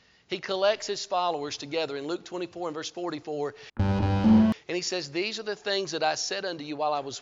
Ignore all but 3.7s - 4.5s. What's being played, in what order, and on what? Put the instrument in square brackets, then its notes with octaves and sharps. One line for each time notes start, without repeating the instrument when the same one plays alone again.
[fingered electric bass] G2
G2
A3